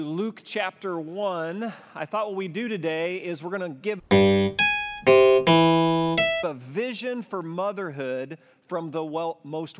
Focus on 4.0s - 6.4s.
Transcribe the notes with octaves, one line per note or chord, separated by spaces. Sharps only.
G2
G#5
C3
E3
E5